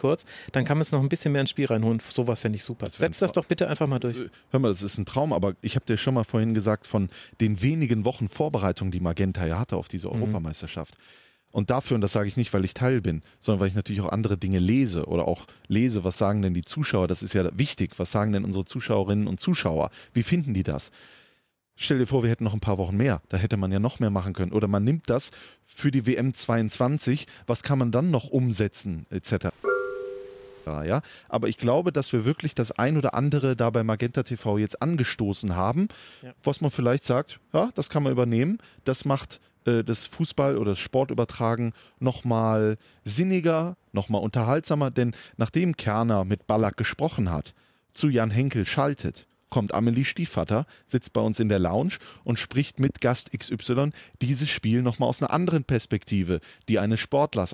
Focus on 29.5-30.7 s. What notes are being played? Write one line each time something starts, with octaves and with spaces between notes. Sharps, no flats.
G4 G#4 B4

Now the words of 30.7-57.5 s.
Ja? Aber ich glaube, dass wir wirklich das ein oder andere da bei Magenta TV jetzt angestoßen haben, ja. was man vielleicht sagt, ja, das kann man übernehmen, das macht äh, das Fußball oder das Sportübertragen nochmal sinniger, nochmal unterhaltsamer, denn nachdem Kerner mit Ballack gesprochen hat, zu Jan Henkel schaltet, kommt Amelie Stiefvater, sitzt bei uns in der Lounge und spricht mit Gast XY dieses Spiel nochmal aus einer anderen Perspektive, die eines Sportlers,